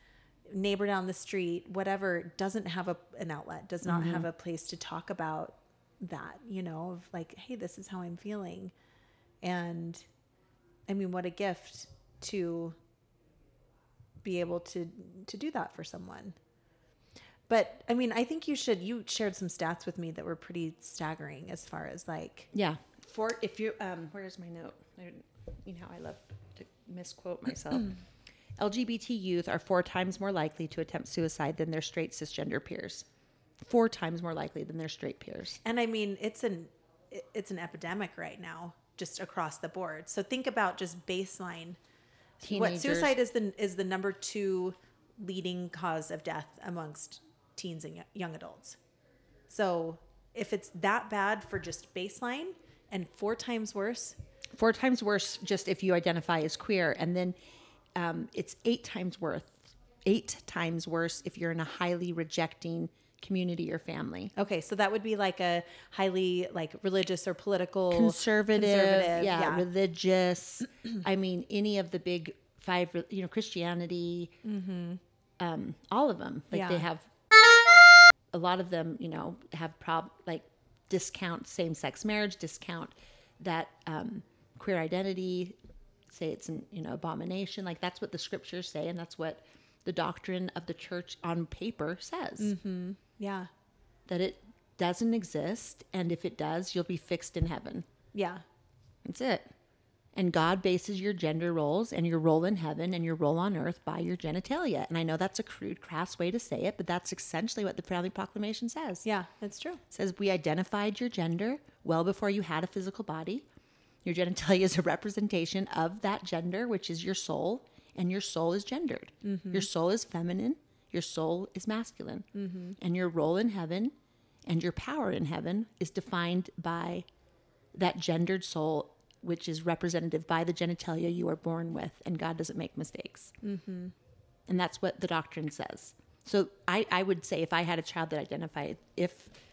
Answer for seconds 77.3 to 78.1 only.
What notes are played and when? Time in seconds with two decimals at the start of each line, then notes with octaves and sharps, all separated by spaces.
77.31 A4
77.43 A#4
77.67 F5